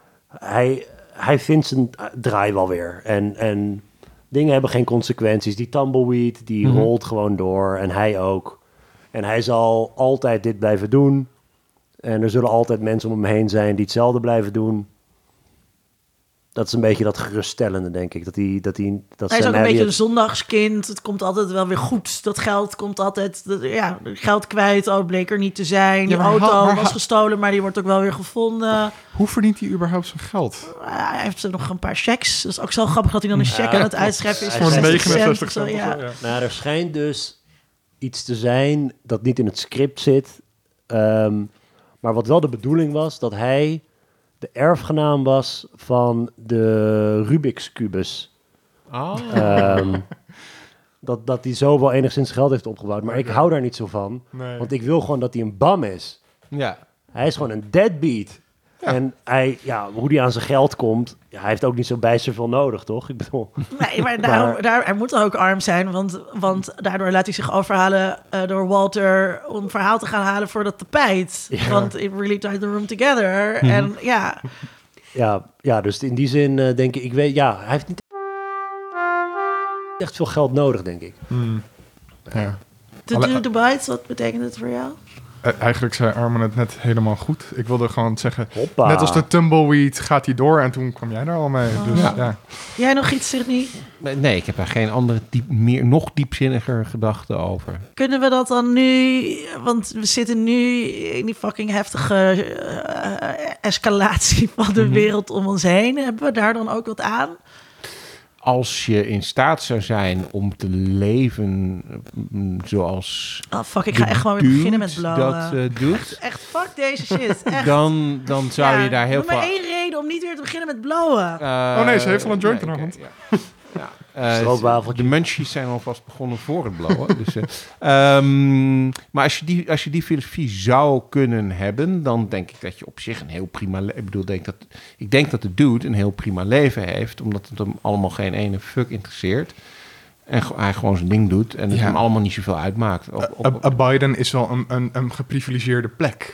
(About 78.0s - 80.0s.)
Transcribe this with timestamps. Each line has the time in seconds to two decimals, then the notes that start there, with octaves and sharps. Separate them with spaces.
78.13 G4
78.95 F4
79.36 G4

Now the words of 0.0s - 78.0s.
hij, hij vindt zijn draai wel weer. En, en dingen hebben geen consequenties. Die tumbleweed, die Mhm. rolt gewoon door. En hij ook. En hij zal altijd dit blijven doen. En er zullen altijd mensen om hem heen zijn die hetzelfde blijven doen. Dat is een beetje dat geruststellende, denk ik. Dat hij, dat hij, dat hij is ook een beetje een zondagskind. Het komt altijd wel weer goed. Dat geld komt altijd, dat- ja, geld kwijt. Oh, bleek er niet te zijn. Ja, Die maar auto maar was gestolen, maar die wordt ook wel weer gevonden. hoe verdient hij überhaupt zijn geld? Uh, hij heeft nog een paar checks. Dat is ook zo grappig dat hij dan een check aan het uitschrijven is. Voor is 60 69 cent ja. zo, ja. Nou, er schijnt dus iets te zijn dat niet in het script zit. Ehm, maar wat wel de bedoeling was, dat hij de erfgenaam was van de Rubik's Kubus. Oh. Ehm, dat, dat hij zo wel enigszins geld heeft opgebouwd. Maar ik hou daar niet zo van. Nee. Want ik wil gewoon dat hij een bam is. Ja. Hij is gewoon een deadbeat. En hij, ja, hoe hij aan zijn geld komt, ja, hij heeft ook niet zo bijster veel nodig, toch? Ik bedoel, Nee, maar, daarom, Maar- daar, hij moet ook arm zijn, want, want daardoor laat hij zich overhalen eh, door Walter om een verhaal te gaan halen voor dat tapijt. Ja. Want it really tied the room together. En ja, ja, ja, dus in die zin eh, denk ik, ik weet, ja, hij heeft niet